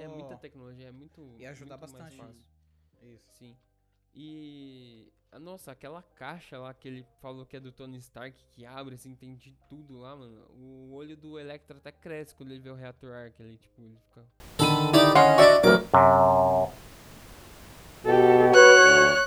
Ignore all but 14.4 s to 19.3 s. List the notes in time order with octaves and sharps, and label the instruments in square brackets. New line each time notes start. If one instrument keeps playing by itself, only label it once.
[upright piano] D3 D#3 D#7 [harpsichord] A4 B5
[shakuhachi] D#4 [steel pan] E4 [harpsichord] G4 D5
[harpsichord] C#4 [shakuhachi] D#5 [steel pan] F5 F#5 C6
[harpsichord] D4 F#4 [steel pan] D5 E5 C#6
[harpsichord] A1 D6 [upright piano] F#3 [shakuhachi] A#4
[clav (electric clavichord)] F#2 C3
[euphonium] B2 [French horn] F#4 [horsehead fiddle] G4 A4
[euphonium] B4 [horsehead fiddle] C#5 [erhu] F#6
[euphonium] D2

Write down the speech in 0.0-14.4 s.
É muita tecnologia, é muito E ajudar muito bastante. Isso. Sim. E. Nossa, aquela caixa lá que ele falou que é do Tony Stark, que abre assim, tem de tudo lá, mano. O olho do Electro até cresce quando ele vê o reator Arc ali, tipo, ele fica.